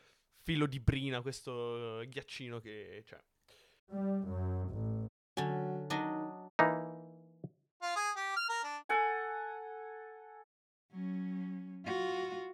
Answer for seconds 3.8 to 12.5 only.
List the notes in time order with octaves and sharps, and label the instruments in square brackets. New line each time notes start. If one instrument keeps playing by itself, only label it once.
[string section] G3
F#2
A1
[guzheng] D3 C#4 [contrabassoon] F#3
[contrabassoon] D#3 [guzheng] F#3 D4 D#5
[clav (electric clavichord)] E3 A#3 D#4
[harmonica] F4
G#4
G4
F6
A#4
D4
[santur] A4 F#5 G#5
[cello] F#3 C#4
F4 F#4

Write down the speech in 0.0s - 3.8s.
filo di brina, questo ghiaccino che c'è.